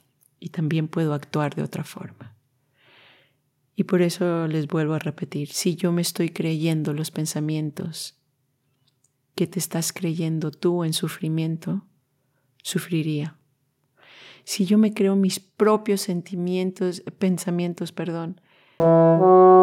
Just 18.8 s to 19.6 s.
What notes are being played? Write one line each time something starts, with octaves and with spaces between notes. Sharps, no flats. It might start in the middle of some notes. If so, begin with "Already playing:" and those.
Already playing: E3
F#3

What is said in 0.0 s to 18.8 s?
y también puedo actuar de otra forma. Y por eso les vuelvo a repetir, si yo me estoy creyendo los pensamientos que te estás creyendo tú en sufrimiento, sufriría. Si yo me creo mis propios sentimientos, pensamientos, perdón,